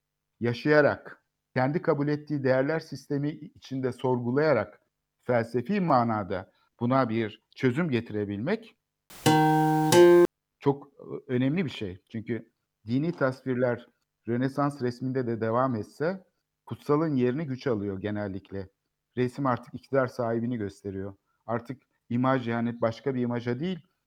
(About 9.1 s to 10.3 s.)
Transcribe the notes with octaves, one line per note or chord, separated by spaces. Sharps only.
D#3
F3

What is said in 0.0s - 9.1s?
yaşayarak, kendi kabul ettiği değerler sistemi içinde sorgulayarak felsefi manada buna bir çözüm getirebilmek